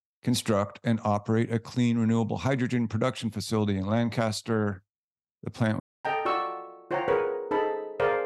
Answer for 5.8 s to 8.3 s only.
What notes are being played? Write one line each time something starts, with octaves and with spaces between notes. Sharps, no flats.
A4 D#5 G5 A#5
F4 F#4 D5 C#6 E6
F4 C5 C#5 F#5 G5 A#5
G#4 A#4 B4 C#5
D#4 G#4 A4 C5 A5 B5
G#4 A#4 C5 D5 F5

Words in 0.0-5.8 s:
construct, and operate a clean renewable hydrogen production facility in Lancaster. The plant